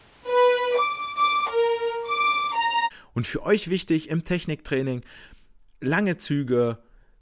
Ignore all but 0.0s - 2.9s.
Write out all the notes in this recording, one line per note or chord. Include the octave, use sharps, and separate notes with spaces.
B4
D6
D6
A#4
D6
A#5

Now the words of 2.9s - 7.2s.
Und für euch wichtig im Techniktraining, lange Züge,